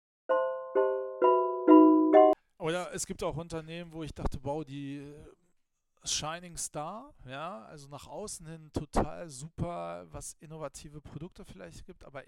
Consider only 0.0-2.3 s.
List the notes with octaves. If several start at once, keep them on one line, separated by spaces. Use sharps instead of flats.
C5 E5 A5 C6
G4 C5 D#5 A5 C6
F#4 B4 E5 B5
D#4 F#4 B4 E5 B5
G4 D#5 F#5 C6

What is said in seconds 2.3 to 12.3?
Oder es gibt auch Unternehmen, wo ich dachte, wow, die Shining Star, ja, also nach außen hin total super, was innovative Produkte vielleicht gibt, aber